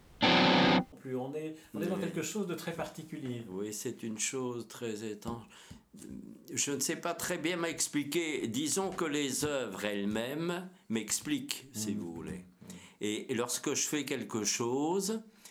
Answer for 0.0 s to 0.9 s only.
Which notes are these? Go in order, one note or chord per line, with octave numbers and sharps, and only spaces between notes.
E3 F#3 G#3 B3 C4 D4